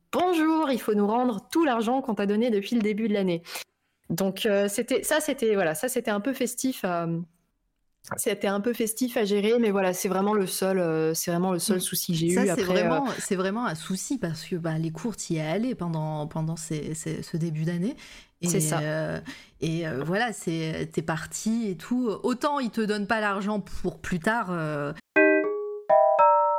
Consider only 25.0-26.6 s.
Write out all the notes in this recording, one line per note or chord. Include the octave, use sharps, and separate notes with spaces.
D#4 G4 D#5 G6 B6 D#7
G#4
D#5 E5 G5 B5
D5 A#5 E6